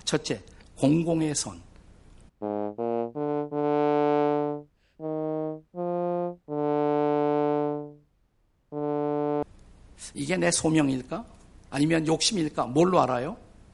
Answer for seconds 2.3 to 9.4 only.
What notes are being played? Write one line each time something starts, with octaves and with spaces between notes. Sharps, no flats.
G#2
A#2
D3
D3
D#3
F3
D3
D3